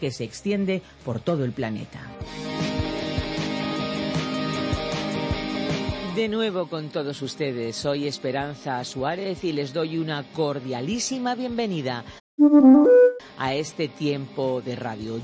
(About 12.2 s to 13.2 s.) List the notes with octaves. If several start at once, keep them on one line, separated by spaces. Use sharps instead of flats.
D4
D4
C4
D4
B4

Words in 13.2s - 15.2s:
a este tiempo de radio.